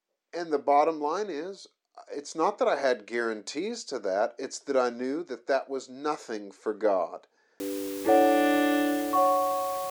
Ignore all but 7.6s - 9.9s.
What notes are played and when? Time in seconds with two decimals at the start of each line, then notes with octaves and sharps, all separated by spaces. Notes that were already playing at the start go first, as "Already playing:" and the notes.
Already playing: D4 G4 B4
8.06 D4 E4 A4 C#5 F#5
9.13 C#5 F#5 C#6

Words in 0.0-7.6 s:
And the bottom line is, it's not that I had guarantees to that, it's that I knew that that was nothing for God.